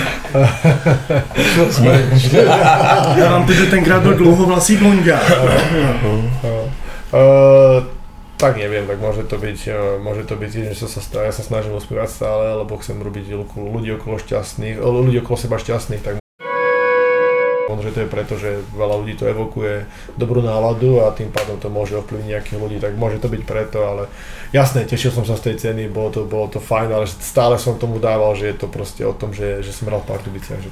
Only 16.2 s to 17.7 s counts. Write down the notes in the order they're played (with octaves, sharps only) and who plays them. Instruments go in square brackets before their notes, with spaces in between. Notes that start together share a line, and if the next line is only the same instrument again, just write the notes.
[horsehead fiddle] B4 C#5